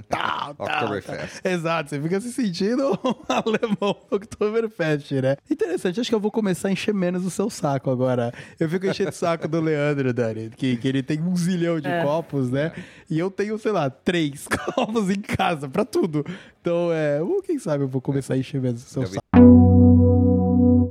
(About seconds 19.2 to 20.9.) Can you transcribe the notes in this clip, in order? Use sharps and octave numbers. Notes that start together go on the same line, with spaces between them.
F#2 B3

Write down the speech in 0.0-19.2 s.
tal, tal. Exato, você fica se sentindo um alemão Oktoberfest, né? Interessante, acho que eu vou começar a encher menos o seu saco agora. Eu fico enchendo o saco do Leandro, Dani, que, que ele tem um zilhão de É. copos, né? E eu tenho, sei lá, três copos em casa pra tudo. Então, é, uh, quem sabe eu vou começar a encher menos o seu vi, saco.